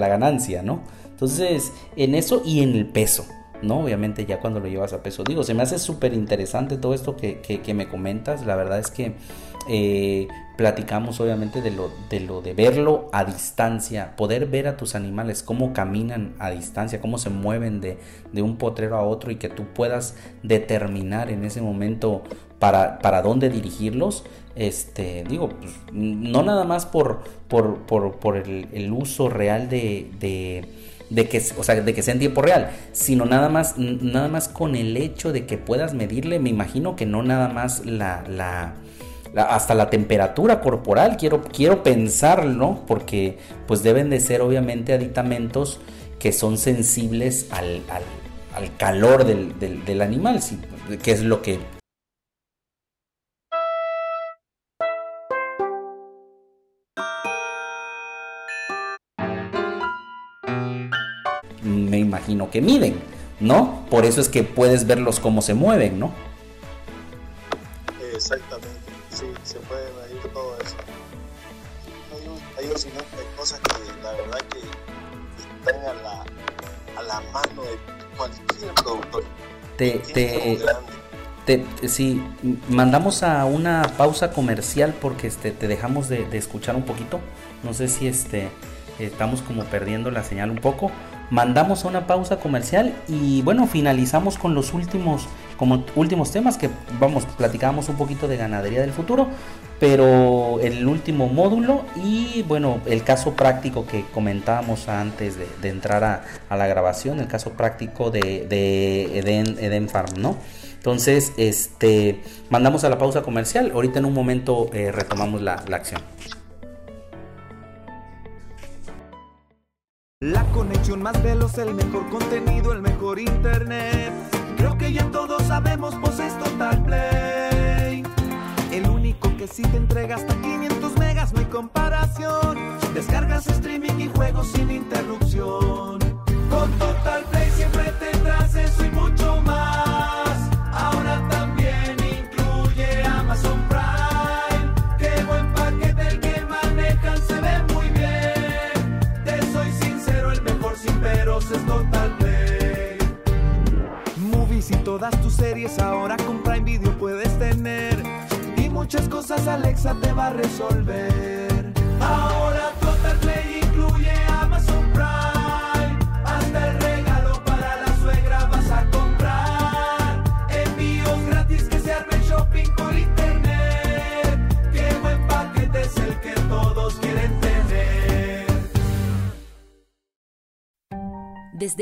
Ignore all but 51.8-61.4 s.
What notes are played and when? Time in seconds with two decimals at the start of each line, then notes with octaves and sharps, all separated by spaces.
53.53 E5
54.81 E5
55.31 C5
55.59 G4
56.97 E5 A#5 D6 F6 G6
57.24 A#4 G5 D#7
58.48 A6 D#7 E7
58.69 G4
59.19 F#2 A2 G4
59.53 G3 G#3 F4 G4
59.80 B5 F6
60.43 B2 G4
60.92 F6 G6 A6 F#7
61.25 D5 F#5 C6 C#6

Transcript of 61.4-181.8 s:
me imagino que miden, ¿no? Por eso es que puedes verlos cómo se mueven, ¿no? Exactamente, sí, se puede medir todo eso. Hay, hay, hay cosas que la verdad que están a la, a la mano de cualquier productor. Te, te, te, sí, mandamos a una pausa comercial porque este, te dejamos de, de escuchar un poquito. No sé si este, estamos como perdiendo la señal un poco. Mandamos a una pausa comercial y bueno, finalizamos con los últimos, como últimos temas que vamos, platicábamos un poquito de ganadería del futuro, pero el último módulo y bueno, el caso práctico que comentábamos antes de, entrar a, la grabación, el caso práctico de, de Eden, Farm, ¿no? Entonces, este, mandamos a la pausa comercial, ahorita en un momento eh, retomamos la acción. La conexión más veloz, el mejor contenido, el mejor internet. Creo que ya todos sabemos, pues es Total Play. El único que sí te entrega hasta 500 megas, no hay comparación. Descargas streaming y juegos sin interrupción. Con Total Play siempre tendrás eso y mucho más. Todas tus series ahora con Prime Video puedes tener. Y muchas cosas Alexa te va a resolver. Ahora Total Play incluye Desde